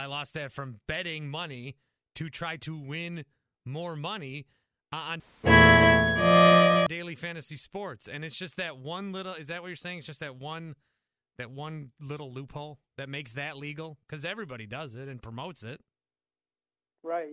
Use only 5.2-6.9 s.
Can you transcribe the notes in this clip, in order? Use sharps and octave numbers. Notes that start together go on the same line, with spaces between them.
E2 A#2 A3 E4 G#6
G#6
F3 D5 D#5 G#6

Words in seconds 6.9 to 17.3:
daily fantasy sports. And it's just that one little. Is that what you're saying? It's just that one that one little loophole that makes that legal because everybody does it and promotes it. Right.